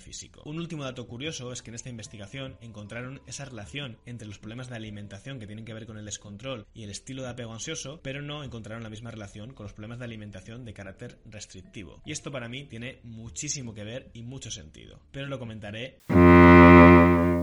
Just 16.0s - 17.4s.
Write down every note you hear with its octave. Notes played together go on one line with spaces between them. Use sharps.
F2